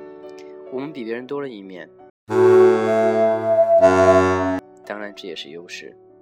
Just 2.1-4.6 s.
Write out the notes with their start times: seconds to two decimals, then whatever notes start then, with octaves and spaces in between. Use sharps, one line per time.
2.30 A2 F#4
2.86 E5
3.81 F#2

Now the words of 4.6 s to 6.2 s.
当然这也是优势，